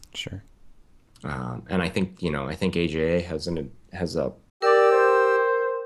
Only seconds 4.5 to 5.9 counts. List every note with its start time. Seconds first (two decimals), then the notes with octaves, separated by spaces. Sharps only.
4.62 G4 A#4 D5 E6
4.92 C5